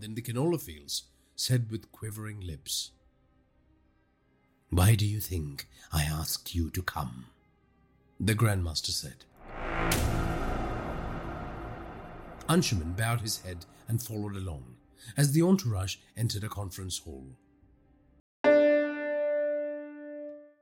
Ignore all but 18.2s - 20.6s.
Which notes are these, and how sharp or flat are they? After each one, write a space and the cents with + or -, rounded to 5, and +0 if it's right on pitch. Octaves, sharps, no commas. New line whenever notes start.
D4 +5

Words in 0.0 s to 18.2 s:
in the canola fields, said with quivering lips, Why do you think I asked you to come? The Grandmaster said. Anshuman bowed his head and followed along as the entourage entered a conference hall.